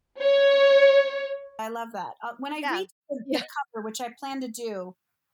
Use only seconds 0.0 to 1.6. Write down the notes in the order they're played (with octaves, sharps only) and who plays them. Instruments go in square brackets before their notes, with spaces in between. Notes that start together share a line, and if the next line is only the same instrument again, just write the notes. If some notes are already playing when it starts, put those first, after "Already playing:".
[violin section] C#5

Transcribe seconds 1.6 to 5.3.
I love that. Uh, when I yeah. read the, the, cover, which I plan to do,